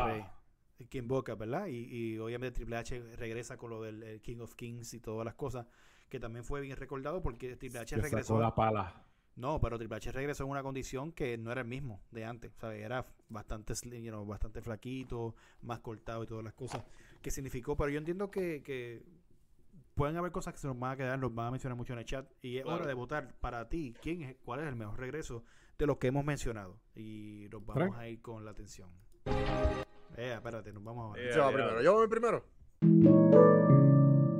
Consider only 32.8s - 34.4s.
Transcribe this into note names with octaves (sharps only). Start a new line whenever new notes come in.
E3 G#3
A#2 D#4 C#5
A4 B4 D5
C#3